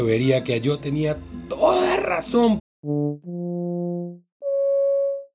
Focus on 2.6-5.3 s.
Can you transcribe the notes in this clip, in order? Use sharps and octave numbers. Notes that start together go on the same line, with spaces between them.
D3
F3
C#5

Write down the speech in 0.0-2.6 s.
vería que yo tenía toda razón,